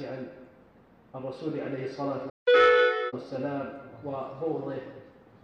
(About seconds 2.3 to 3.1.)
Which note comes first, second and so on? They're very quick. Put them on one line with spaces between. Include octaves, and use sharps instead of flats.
B4 A4 F#4